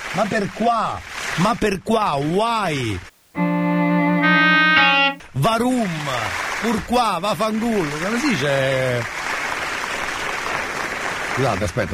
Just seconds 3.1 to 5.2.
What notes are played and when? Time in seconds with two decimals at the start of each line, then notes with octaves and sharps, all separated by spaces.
3.35 F3 D4
4.23 D#4
4.77 C#4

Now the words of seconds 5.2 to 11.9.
Varum? Pur qua? Vafangul? Come si dice? Scusate, aspetta,